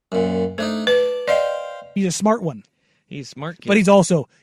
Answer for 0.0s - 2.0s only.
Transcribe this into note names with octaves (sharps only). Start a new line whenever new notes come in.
F#2 A#2
A3 D4 D#4 C5
B4 D5 A5
C5 D5 D#5 F5 G5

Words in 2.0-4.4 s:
he's a smart one, he's a smart kid. but he's also